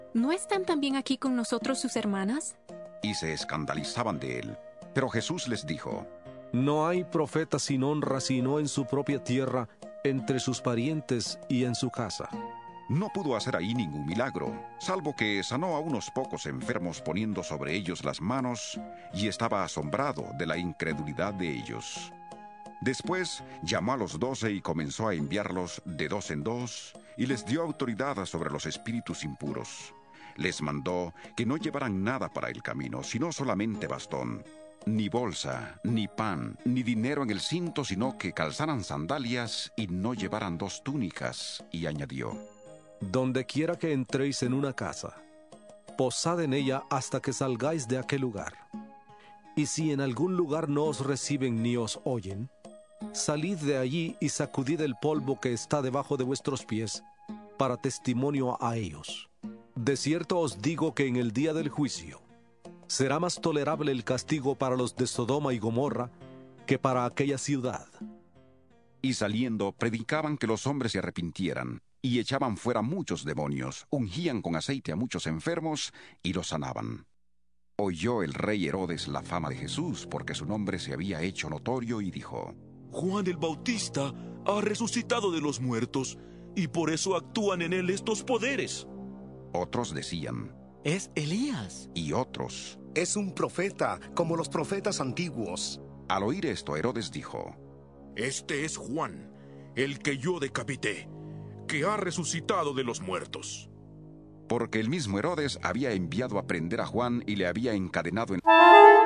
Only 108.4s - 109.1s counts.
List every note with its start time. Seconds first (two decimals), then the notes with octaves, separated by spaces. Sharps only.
108.47 E4 A5
108.59 F4
108.72 G#4
108.84 A4